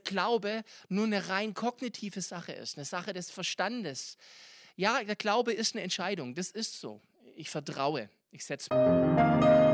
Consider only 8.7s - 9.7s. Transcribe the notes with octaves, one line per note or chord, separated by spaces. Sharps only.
C3 D#5
F2
D#3
A#3 F5
C3
D#5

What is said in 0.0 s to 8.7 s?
Glaube nur eine rein kognitive Sache ist, eine Sache des Verstandes. Ja, der Glaube ist eine Entscheidung, das ist so. Ich vertraue, ich setze